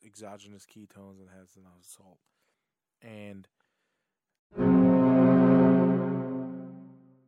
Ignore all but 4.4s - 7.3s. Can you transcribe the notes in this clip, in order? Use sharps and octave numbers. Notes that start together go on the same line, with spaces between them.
C3 F#3 G#3